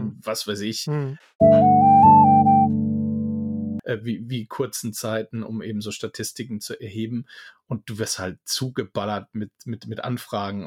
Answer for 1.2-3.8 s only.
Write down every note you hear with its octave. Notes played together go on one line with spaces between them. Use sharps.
G2 D3 A3 E5
F#5
G5
G2 D3 A3 A5
G5
G5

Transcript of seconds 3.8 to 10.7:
äh, wie, wie kurzen Zeiten, um eben so Statistiken zu erheben. Und du wirst halt zugeballert mit, mit, mit Anfragen.